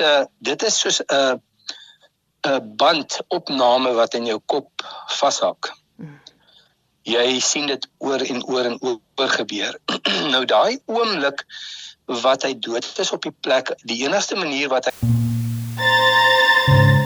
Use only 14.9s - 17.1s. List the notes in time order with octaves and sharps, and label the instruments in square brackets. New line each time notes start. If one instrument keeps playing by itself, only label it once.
[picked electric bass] A#2
[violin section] C5 A#5 A6
[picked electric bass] G#2 C#3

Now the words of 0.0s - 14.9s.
uh, dit is soos 'n uh, 'n bandopname wat in jou kop vashak hmm. jy sien dit oor en oor en oor gebeur nou daai oomblik wat hy dood is op die plek. Die enigste manier wat